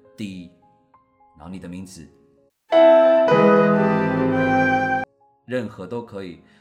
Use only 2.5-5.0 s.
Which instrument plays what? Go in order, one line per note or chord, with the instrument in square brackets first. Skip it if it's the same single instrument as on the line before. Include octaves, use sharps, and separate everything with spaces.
[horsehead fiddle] C4 A5 [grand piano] E4 F#5
[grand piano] E3 B4 [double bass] G#3 [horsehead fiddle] D#5
[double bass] G#1 C4 [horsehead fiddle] G4 A5
[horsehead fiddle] G5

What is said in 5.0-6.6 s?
任何都可以，